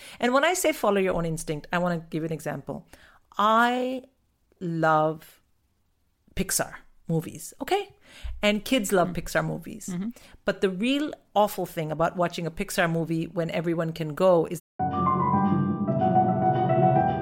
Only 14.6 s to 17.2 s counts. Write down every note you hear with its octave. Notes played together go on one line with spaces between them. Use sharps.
F#2 F#5
F#3 D6
C6
F#3 B5
G2 G5
E3
G2
B2 E5
F#3 F#5
F#5
F#3 E5
B2 F#5
F#3 F#5
E5
F#3 F#5
E2 G5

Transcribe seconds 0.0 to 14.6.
And when I say follow your own instinct, I want to give an example. I love Pixar movies, okay? And kids love mm-hmm. Pixar movies. Mm-hmm. But the real awful thing about watching a Pixar movie when everyone can go is